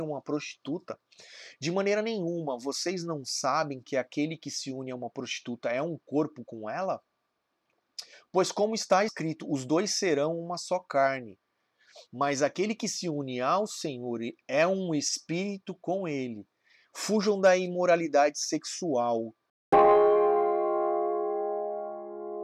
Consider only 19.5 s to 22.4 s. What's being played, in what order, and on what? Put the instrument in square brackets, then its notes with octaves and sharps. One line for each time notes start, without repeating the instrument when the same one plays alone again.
[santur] G#3 F4 C#5 G5